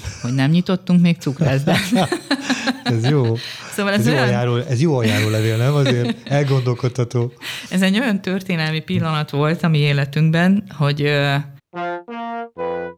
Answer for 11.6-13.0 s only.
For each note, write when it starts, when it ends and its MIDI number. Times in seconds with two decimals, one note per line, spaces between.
11.74 11.96 53
12.08 12.41 58
12.58 12.88 41
12.58 12.88 71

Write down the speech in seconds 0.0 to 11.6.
hogy nem nyitottunk még cukrászdát. ez jó. Szóval ez, ez, olyan... jó ajánló, ez jó ajánló levél, nem? Azért elgondolkodható. Ez egy olyan történelmi pillanat volt a mi életünkben, hogy